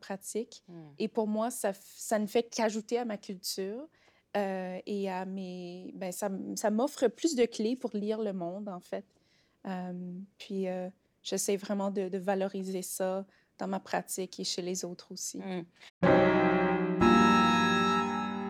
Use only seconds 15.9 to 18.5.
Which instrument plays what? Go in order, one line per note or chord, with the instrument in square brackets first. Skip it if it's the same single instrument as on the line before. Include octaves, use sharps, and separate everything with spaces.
[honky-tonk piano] C2 C4 C#4 [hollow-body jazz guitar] F3 F#3 D#4
[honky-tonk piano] G2 [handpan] A#3 F4 [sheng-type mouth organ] G#5 A#5 E6